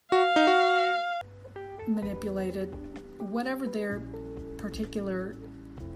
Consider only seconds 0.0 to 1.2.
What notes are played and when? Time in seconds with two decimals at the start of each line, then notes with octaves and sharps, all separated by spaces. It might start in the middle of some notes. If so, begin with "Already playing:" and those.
0.12 F#4 F5
0.36 D#4
0.47 F#4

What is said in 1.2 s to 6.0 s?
manipulated, whatever their particular,